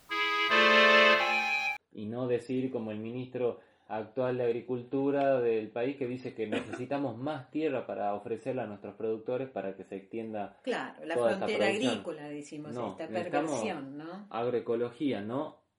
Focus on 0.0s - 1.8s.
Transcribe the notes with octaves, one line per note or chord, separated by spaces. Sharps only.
E4 G#4
A3 F4 G#4 A4 C5 D5
G5 G#5